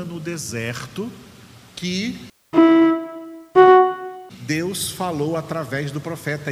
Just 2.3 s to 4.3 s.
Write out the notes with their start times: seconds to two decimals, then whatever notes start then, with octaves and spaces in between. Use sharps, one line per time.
2.55 E4
3.56 F#4